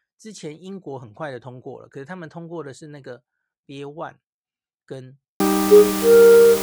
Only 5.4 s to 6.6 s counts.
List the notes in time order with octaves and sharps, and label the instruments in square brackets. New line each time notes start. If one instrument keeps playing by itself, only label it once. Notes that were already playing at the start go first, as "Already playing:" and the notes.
Already playing: [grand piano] G3 D#4 G4
[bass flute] G#4
A#4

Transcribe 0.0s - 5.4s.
之前英国很快的通过了，可是他们通过的是那个 BA one 跟